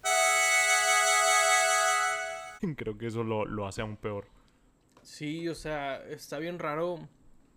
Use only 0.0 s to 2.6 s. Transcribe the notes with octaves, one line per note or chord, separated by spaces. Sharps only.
G#4 E5 F#5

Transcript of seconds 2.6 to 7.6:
creo que eso lo, lo hace aún peor. Sí, o sea, está bien raro